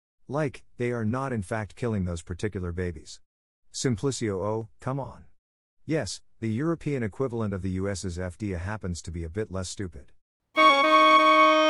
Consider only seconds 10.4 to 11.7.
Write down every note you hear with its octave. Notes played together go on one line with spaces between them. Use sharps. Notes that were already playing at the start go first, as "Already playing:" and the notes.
D#4 C#6
C#4
D#4 C#6
D#4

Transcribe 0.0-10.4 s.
Like, they are not in fact killing those particular babies. Simplicio oh, come on. Yes, the European equivalent of the US's FDA happens to be a bit less stupid.